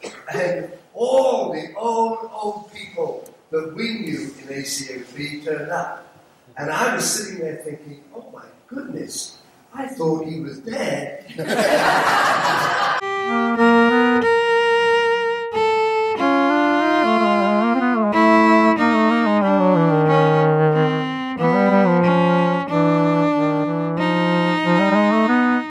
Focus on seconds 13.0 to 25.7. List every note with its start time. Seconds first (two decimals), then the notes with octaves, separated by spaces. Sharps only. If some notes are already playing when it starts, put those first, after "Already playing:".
Already playing: G4
13.25 A#3
13.57 A#3 A#4
13.90 B3
14.22 A#4
15.53 A4
16.18 C#4 F4
16.50 D4
16.82 D#4
17.04 A3
17.19 A3
17.26 G#3
17.41 G3
17.48 G#3
17.64 A#3
17.75 C4
17.80 B3
17.96 A3
18.05 G#3
18.13 A3 E4
18.78 A#3 D#4
18.94 A3
19.10 A#3
19.26 G#3
19.43 G3 D4
19.59 F#3
19.76 E3
19.91 D#3
20.08 C#4
20.73 C4
21.38 E3 B3
21.54 G3
21.70 G3
21.87 F3
22.03 C#4
22.68 E3 D4
23.33 D#3
23.65 E3
23.98 F3 D#4
24.63 F3
24.80 G3
24.91 G3
24.96 G#3
25.13 A3
25.28 B3